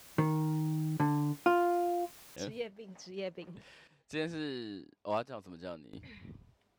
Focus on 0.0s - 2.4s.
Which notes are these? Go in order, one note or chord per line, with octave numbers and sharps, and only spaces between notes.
D#3
D3
F4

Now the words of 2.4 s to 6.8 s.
职业病，职业病。今天是我要叫怎么叫你？